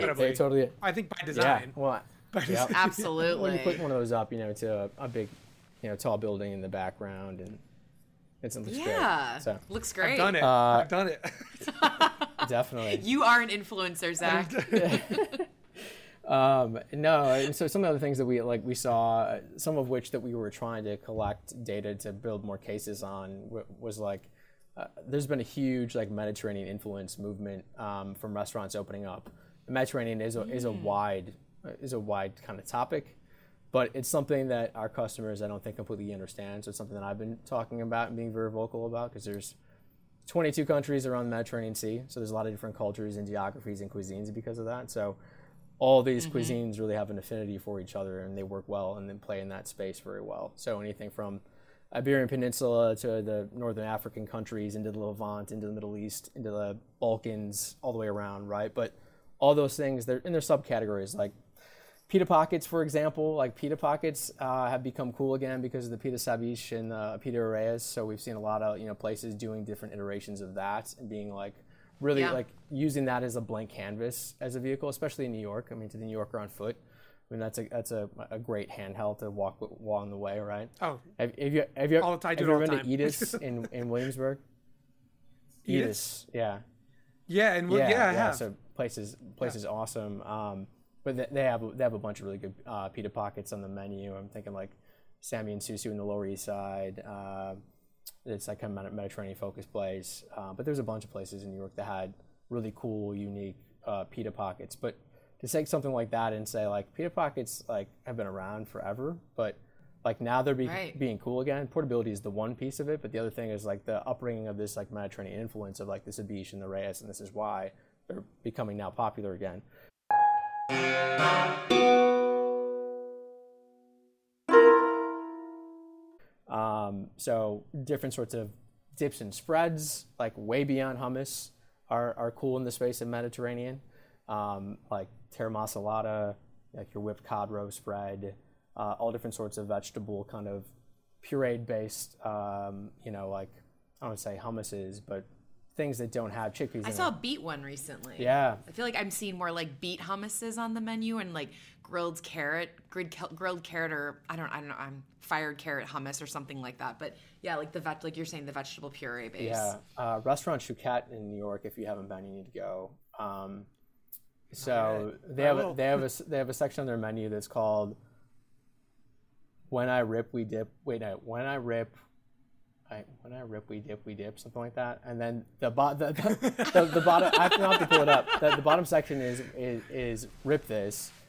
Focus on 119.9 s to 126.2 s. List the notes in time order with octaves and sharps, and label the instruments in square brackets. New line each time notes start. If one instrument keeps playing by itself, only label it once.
[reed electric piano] G#5
[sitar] C3 F3
D3 F#3
[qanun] B3 F#4 D6
[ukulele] E4 F4 A#4